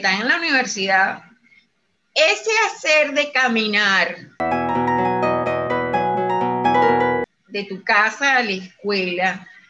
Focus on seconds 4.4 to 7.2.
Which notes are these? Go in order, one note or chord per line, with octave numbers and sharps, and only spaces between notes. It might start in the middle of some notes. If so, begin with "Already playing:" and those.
Already playing: E2 E5 F#5
B2 G#5
A#5
B2
A#5
F#3
G#5
E2 D#5
E2 D#5
E2 B4
F#3 G#5
F#3
A#5
B2
E2 G#5
B4
A#4
B2
B4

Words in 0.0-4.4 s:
están en la universidad. Ese hacer de caminar